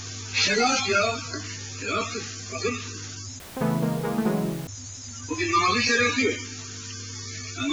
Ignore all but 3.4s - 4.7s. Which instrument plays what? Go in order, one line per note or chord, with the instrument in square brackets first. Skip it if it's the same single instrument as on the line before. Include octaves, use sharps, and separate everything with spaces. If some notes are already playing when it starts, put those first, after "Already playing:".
[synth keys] C4
C#3 E3 A3 B3
G#3 A#3
G#3 A#3
A3
C#3 E3 F#3 G#3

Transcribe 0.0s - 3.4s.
Şeriat ya. Şeriattır. Bakın.